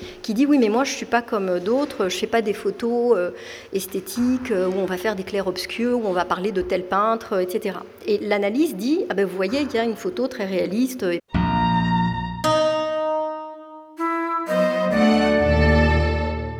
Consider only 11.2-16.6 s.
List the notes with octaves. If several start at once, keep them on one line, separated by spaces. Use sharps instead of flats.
A#1 F2 A#5
D#4
E4
F#3 B3 C5 D#5
D2 A3 D5 F#5
D#2 A#2 A4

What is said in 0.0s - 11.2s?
qui dit Oui, mais moi, je ne suis pas comme d'autres, je ne fais pas des photos euh, esthétiques euh, où on va faire des clairs obscurs, où on va parler de tel peintre, etc. Et l'analyse dit Ah ben, vous voyez, il y a une photo très réaliste et